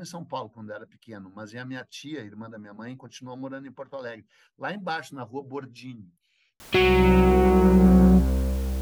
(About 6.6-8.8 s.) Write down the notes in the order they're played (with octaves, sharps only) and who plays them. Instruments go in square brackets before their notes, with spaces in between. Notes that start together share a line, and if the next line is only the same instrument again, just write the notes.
[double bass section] C2 [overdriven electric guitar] F#3